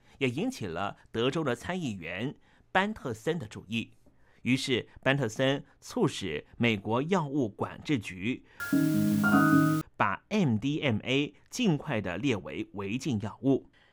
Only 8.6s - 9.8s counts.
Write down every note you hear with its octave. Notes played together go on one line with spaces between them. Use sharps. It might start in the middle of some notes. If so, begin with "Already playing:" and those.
Already playing: F6 G#6
D#3
G#2
D#3
F6
D#3 D#6 F#6
D#3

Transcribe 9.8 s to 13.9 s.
把 MDMA 尽快的列为违禁药物。